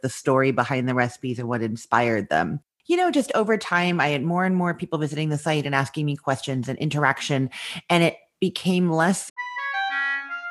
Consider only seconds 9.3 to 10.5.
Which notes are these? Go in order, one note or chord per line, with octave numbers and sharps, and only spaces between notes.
B5
C#5
G5
C#4
F5